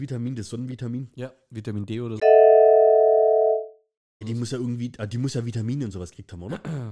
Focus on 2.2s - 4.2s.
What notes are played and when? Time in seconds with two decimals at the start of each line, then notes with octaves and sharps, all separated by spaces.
2.22 A4 D#5 E5 F#5